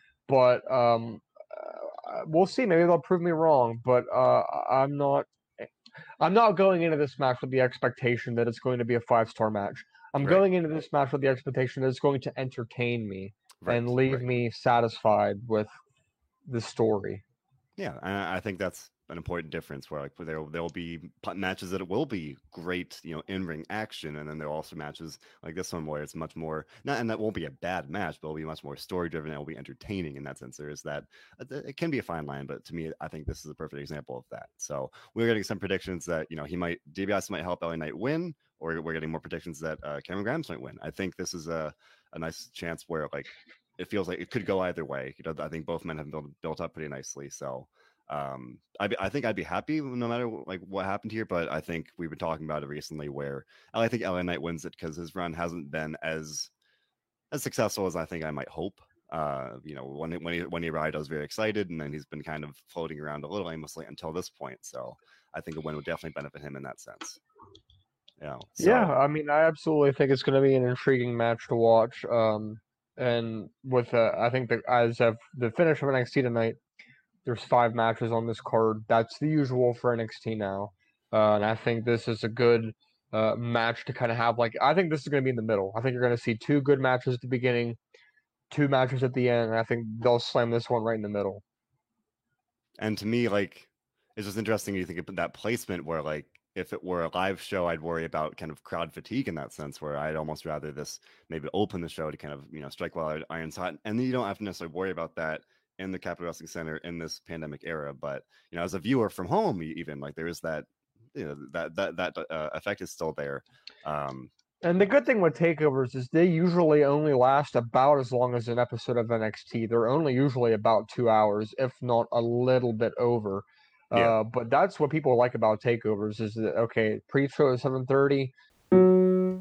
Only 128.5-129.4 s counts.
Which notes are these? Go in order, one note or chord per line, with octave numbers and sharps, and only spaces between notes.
F#3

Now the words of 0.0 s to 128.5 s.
But um, uh, we'll see. Maybe they'll prove me wrong, but uh, I'm not. I'm not going into this match with the expectation that it's going to be a five star match. I'm right. going into this match with the expectation that it's going to entertain me right. and leave right. me satisfied with the story. Yeah, I think that's an important difference where like there there will be matches that it will be great, you know, in ring action, and then there are also matches like this one where it's much more not, and that won't be a bad match, but it'll be much more story driven. and It will be entertaining in that sense. There is that uh, it can be a fine line, but to me, I think this is a perfect example of that. So we're getting some predictions that you know he might DiBiase might help LA Knight win, or we're getting more predictions that uh, Cameron Grimes might win. I think this is a a nice chance where like it feels like it could go either way. You know, I think both men have built, built up pretty nicely. So um, I, I think I'd be happy no matter like what happened here. But I think we've been talking about it recently where I think LA Knight wins it because his run hasn't been as as successful as I think I might hope. Uh, you know, when when he when he arrived, I was very excited, and then he's been kind of floating around a little aimlessly until this point. So I think a win would definitely benefit him in that sense. Yeah. So. Yeah, I mean, I absolutely think it's going to be an intriguing match to watch. Um, and with uh, I think that as of the finish of NXT tonight, there's five matches on this card. That's the usual for NXT now, uh, and I think this is a good uh, match to kind of have. Like I think this is going to be in the middle. I think you're going to see two good matches at the beginning, two matches at the end, and I think they'll slam this one right in the middle. And to me, like it's just interesting. You think of that placement where like if it were a live show, I'd worry about kind of crowd fatigue in that sense, where I'd almost rather this maybe open the show to kind of you know strike while iron's hot, and then you don't have to necessarily worry about that in the Capitol Wrestling Center in this pandemic era. But you know, as a viewer from home, even like there is that you know that that that uh, effect is still there. Um, and the good thing with takeovers is they usually only last about as long as an episode of NXT. They're only usually about two hours, if not a little bit over. Yeah. Uh, but that's what people like about takeovers is that okay, pre-show at seven thirty,